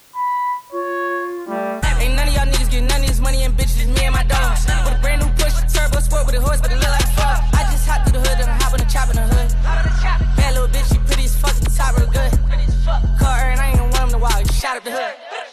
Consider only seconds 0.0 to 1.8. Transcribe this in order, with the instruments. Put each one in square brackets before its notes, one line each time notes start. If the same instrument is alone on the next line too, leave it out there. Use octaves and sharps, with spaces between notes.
[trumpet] B5
[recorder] F4 [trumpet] C#5
[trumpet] G3 [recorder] A3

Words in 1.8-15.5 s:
Ain't none of y'all niggas get none of this money and bitches, me and my dogs. With a brand new push, turbo sport with a horse, but it look like fuck. I just hop through the hood and I hop on the chop in the hood. Bad little bitch, she pretty as fuck, the top real good. Car her and I ain't gonna want him to walk, shot up the hood.